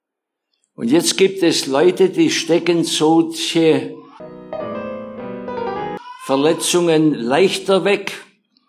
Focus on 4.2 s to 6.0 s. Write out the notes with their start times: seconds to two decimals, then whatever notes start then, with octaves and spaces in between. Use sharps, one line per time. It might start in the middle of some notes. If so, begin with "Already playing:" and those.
Already playing: D#3 F#3 B3 D#5
4.53 D#5
4.60 A2 E3 G#3 B3 D5
4.75 C5
5.18 B2 G3 B3
5.48 B4
5.57 A#4
5.67 G4
5.76 D#3 F#3 B3 G#4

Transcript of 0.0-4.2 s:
Und jetzt gibt es Leute, die stecken solche